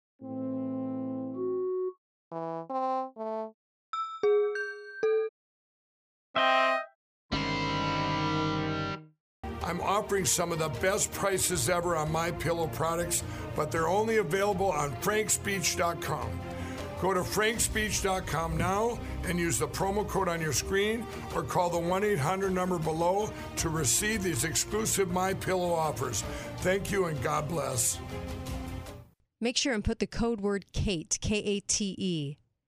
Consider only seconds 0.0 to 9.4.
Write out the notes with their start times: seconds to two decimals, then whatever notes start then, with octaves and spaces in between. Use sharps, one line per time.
0.22 A2 E3 C4
1.36 F#4
2.32 E3
2.70 C4
3.17 A3
3.93 E6
4.23 G#4
4.55 G6
5.03 A4
6.36 C4 D#5 E5 G5
7.32 G1 D#3 G3 G#3 C#4 C5 B5